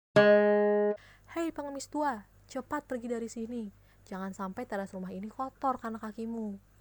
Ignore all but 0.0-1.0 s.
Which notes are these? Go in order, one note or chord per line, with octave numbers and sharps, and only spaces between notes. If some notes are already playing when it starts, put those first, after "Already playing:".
G#3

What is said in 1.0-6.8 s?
Hei pengemis tua, cepat pergi dari sini. Jangan sampai teras rumah ini kotor karena kakimu.